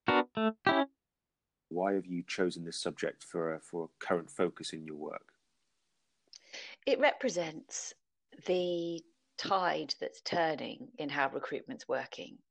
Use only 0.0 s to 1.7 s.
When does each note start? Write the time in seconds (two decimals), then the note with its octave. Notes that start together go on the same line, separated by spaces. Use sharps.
0.08 B3 D4 F#4 A#4
0.37 A3
0.67 C#4 E4 G4